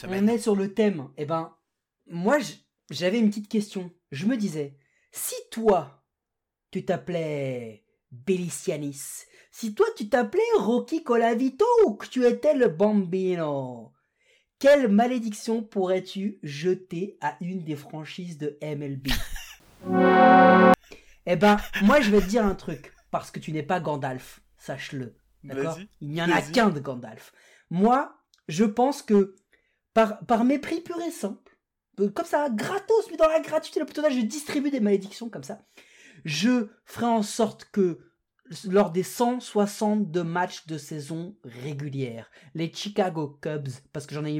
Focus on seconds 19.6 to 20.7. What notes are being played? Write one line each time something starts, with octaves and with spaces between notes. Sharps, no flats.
A2 F#3 C4 F#4